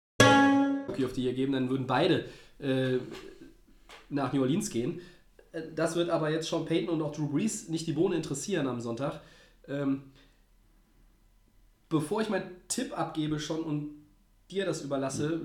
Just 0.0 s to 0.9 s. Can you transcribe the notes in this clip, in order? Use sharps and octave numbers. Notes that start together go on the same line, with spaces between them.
C#4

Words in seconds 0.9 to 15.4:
Rookie of the Year geben, dann würden beide äh, nach New Orleans gehen. Äh, das wird aber jetzt Sean Payton und auch Drew Brees nicht die Bohne interessieren am Sonntag. Ähm, bevor ich meinen Tipp abgebe schon und dir das überlasse, mhm.